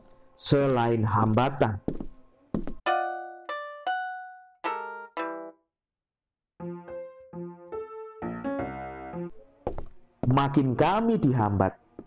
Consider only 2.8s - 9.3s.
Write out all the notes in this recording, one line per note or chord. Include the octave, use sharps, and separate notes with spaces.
F4 D5 D#5 F#5
D5
F#5
G#3 G4 A4 A#4
E3 G3
F3
C5
F3
A4
A#1
C#4
C2
F3